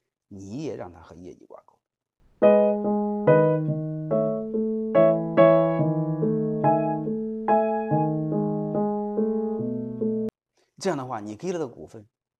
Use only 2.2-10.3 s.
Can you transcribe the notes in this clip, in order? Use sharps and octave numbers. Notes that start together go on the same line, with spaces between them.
G#3 B4 D#5
G#3
D#3 B4 D#5
D#3
A3 C#5 E5
A3
E3 C#5 E5
E3 C#5 E5
D#3
A3
D#3 E5 G#5
A3
A3 E5 G#5
D#3
G#3
G#3
A3
B2
A3